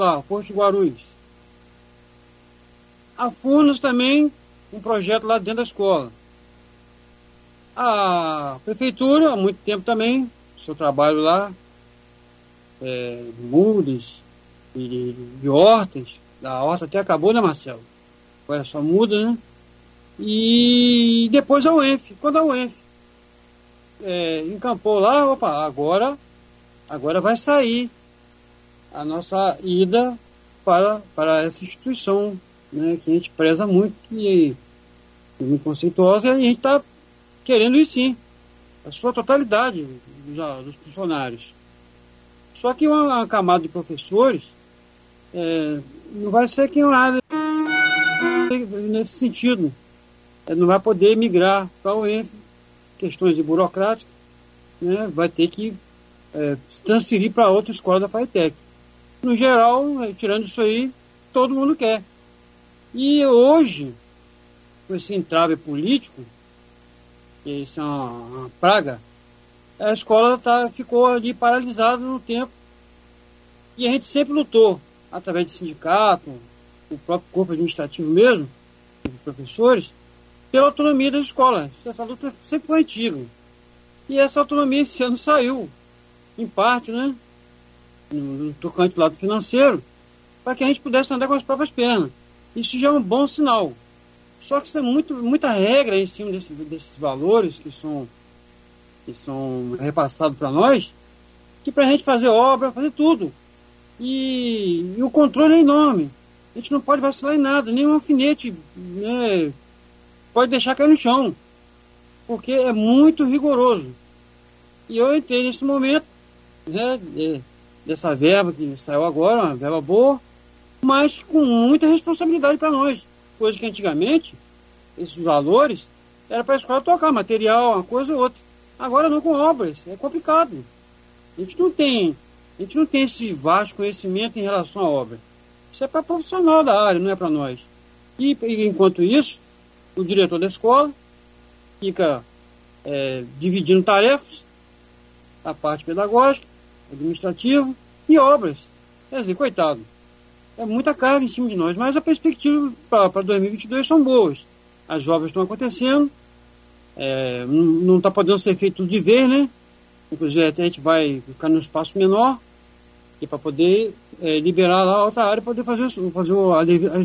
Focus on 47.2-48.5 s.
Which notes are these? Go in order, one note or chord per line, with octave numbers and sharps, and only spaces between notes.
D#4
F#5
B3 F4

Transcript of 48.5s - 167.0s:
nesse sentido. É, não vai poder migrar para o ENF, questões de burocrática, né, vai ter que é, se transferir para outra escola da FATEC. No geral, é, tirando isso aí, todo mundo quer. E hoje, com esse entrave político, isso é uma, uma praga, a escola tá, ficou ali paralisada no tempo. E a gente sempre lutou, através de sindicato, o próprio corpo administrativo mesmo, professores, pela autonomia da escola. Essa luta sempre foi antiga. E essa autonomia esse ano saiu, em parte, né? No, tocante do lado financeiro, para que a gente pudesse andar com as próprias pernas. Isso já é um bom sinal. Só que isso é muito, muita regra em cima desse, desses valores que são, que são repassados para nós, que para a gente fazer obra, fazer tudo. E, e, o controle é enorme. A gente não pode vacilar em nada, nem um alfinete né, pode deixar cair no chão, porque é muito rigoroso. E eu entrei nesse momento né, de, dessa verba que saiu agora, uma verba boa, mas com muita responsabilidade para nós coisa que antigamente, esses valores, era para a escola tocar material, uma coisa ou outra. Agora não com obras, é complicado. A gente não tem, a gente não tem esse vasto conhecimento em relação à obra. Isso é para profissional da área, não é para nós. E, enquanto isso, o diretor da escola fica é, dividindo tarefas, a parte pedagógica, administrativa e obras. Quer dizer, coitado. é muita carga em cima de nós, mas a perspectiva para 2022 são boas. As obras estão acontecendo, é, não está podendo ser feito tudo de vez, né? Inclusive a gente vai ficar num espaço menor e para poder é, liberar lá outra área para poder fazer, fazer as